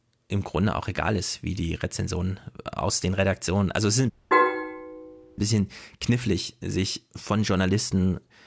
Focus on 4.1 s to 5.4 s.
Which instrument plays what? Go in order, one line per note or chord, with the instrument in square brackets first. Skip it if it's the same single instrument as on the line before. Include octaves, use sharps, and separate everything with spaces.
[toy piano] D#4 F#4 B4 G5